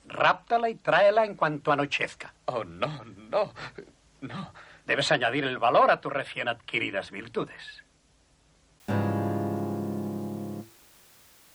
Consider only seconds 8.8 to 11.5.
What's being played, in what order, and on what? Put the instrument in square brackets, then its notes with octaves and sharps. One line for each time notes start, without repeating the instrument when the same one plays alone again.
[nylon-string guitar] G#2 C#3 E3 F3 G3 G#3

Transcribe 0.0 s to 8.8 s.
Ráptala y tráela en cuanto anochezca. Oh, no, no, no. Debes añadir el valor a tus recién adquiridas virtudes.